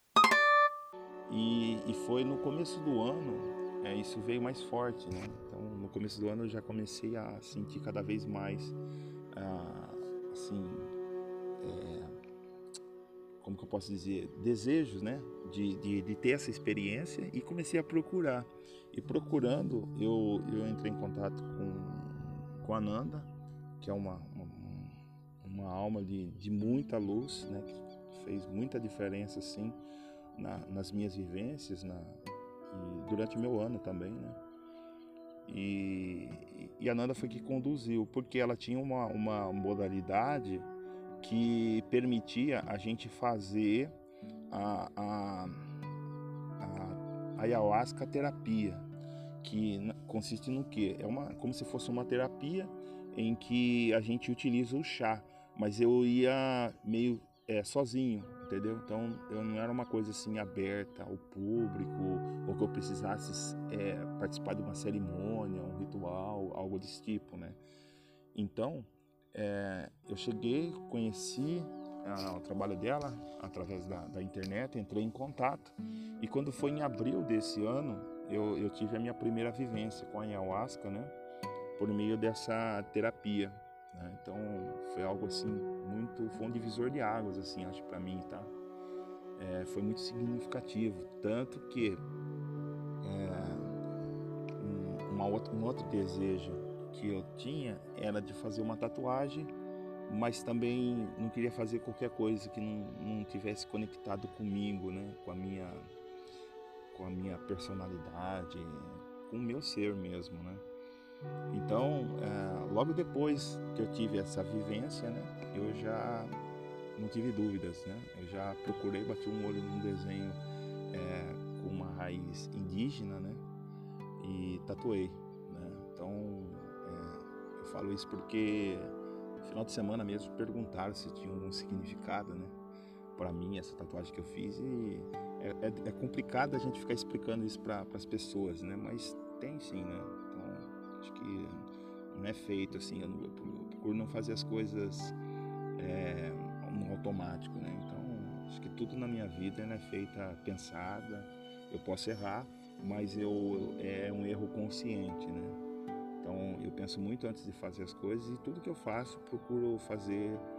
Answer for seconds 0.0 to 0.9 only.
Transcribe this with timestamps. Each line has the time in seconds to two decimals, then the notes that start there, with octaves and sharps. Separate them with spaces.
0.16 D#6
0.24 C6
0.31 D5